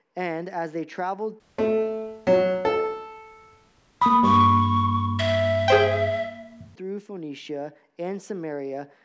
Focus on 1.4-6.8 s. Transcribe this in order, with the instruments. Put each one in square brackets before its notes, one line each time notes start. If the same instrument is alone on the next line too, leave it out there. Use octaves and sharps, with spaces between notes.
[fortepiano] A3
F#3
A4
[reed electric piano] A#3 B5 [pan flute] D#6
[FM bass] G2 [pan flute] C#6
[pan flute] E5
[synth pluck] G#4 C5 G5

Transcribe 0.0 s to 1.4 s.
and as they traveled